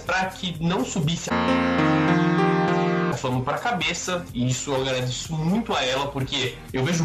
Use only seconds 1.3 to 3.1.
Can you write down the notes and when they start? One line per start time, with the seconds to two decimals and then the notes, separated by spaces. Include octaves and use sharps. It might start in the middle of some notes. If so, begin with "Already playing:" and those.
Already playing: F2 A#3
1.48 C4
1.78 D#3
2.08 F3
2.38 G4
2.68 F3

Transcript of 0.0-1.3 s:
para que não subisse